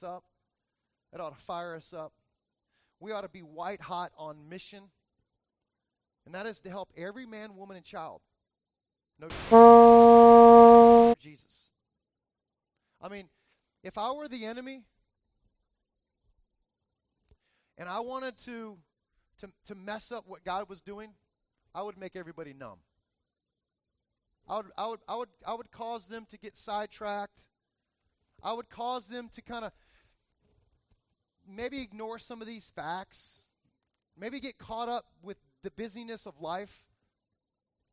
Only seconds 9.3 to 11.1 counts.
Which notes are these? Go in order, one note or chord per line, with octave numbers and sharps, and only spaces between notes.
A#3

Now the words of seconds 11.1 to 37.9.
Jesus. I mean, if I were the enemy and I wanted to, to, to mess up what God was doing, I would make everybody numb. I would, I would, I would, I would cause them to get sidetracked. I would cause them to kind of maybe ignore some of these facts, maybe get caught up with the busyness of life.